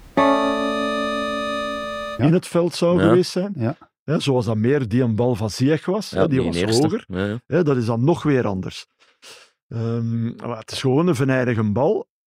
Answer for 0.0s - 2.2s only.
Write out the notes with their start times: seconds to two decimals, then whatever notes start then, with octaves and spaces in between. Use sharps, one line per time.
0.17 A3 C#4 D5 D#6